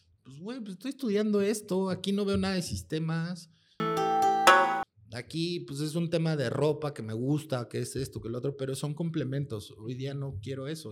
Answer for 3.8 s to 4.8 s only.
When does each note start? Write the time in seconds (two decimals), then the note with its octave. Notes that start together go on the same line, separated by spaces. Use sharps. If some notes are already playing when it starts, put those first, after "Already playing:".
Already playing: E3 A3
3.97 G4
4.22 G4
4.47 F#3 B3